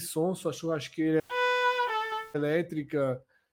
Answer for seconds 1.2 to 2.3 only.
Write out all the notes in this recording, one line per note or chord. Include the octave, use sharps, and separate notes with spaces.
B4
A4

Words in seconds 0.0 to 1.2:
som, sua churrasqueira